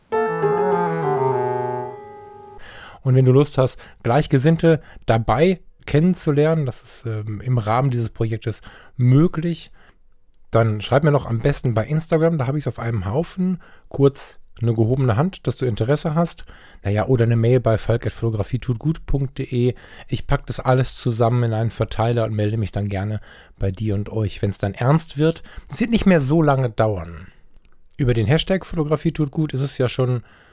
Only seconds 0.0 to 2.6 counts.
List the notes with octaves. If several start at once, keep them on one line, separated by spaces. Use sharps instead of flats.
A#3 A4
E3
D#3 G#4
F3
F#3 G#4
F3 G#4
E3
D3 G4
C3 G#4
B2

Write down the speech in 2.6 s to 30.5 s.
Und wenn du Lust hast, Gleichgesinnte dabei kennenzulernen, das ist ähm, im Rahmen dieses Projektes möglich, dann schreib mir noch am besten bei Instagram, da habe ich es auf einem Haufen, kurz eine gehobene Hand, dass du Interesse hast. Naja, oder eine Mail bei falk.fotografietutgut.de. Ich packe das alles zusammen in einen Verteiler und melde mich dann gerne bei dir und euch, wenn es dann ernst wird. Es wird nicht mehr so lange dauern. Über den Hashtag Fotografie tut gut ist es ja schon